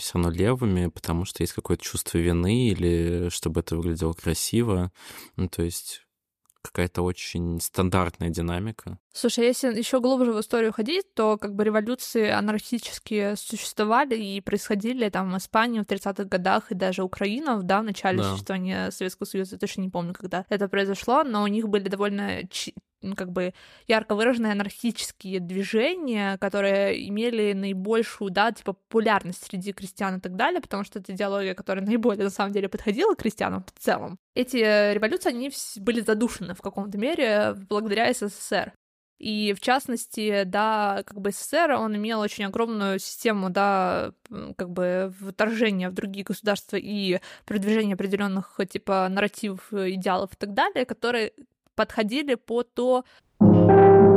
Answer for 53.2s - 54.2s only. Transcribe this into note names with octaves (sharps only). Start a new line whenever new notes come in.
G#2 F3 G#3
G4 G5
F3 G#3